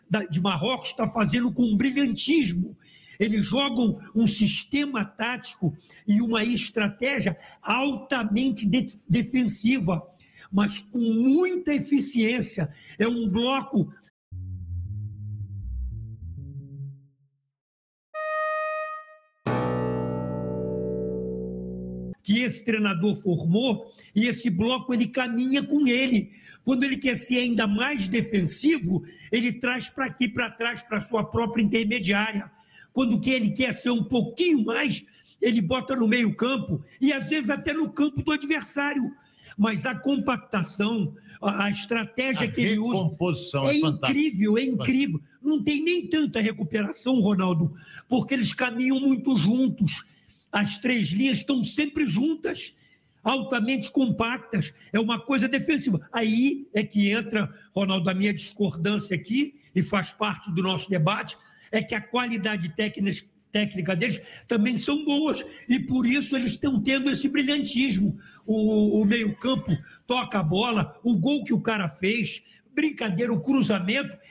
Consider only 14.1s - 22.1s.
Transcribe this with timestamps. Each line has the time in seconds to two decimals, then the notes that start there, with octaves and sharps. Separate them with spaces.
14.32 F#2
14.60 F2
14.85 G#2
15.13 G#2
15.40 G2
15.62 B1
15.91 A2
16.21 E2
16.37 C#3
16.60 C#3
18.14 D#5
19.47 B1 D3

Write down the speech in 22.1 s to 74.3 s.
que esse treinador formou e esse bloco ele caminha com ele. Quando ele quer ser ainda mais defensivo, ele traz para aqui, para trás, para sua própria intermediária. Quando que ele quer ser um pouquinho mais, ele bota no meio campo e às vezes até no campo do adversário. Mas a compactação, a, estratégia A que ele usa é é incrível, é incrível. Não tem nem tanta recuperação, Ronaldo, porque eles caminham muito juntos. As três linhas estão sempre juntas, altamente compactas. É uma coisa defensiva. Aí é que entra, Ronaldo, a minha discordância aqui, e faz parte do nosso debate, é que a qualidade técnica, técnica deles também são boas. E por isso eles estão tendo esse brilhantismo. O, o meio-campo toca a bola, o gol que o cara fez, brincadeira, o cruzamento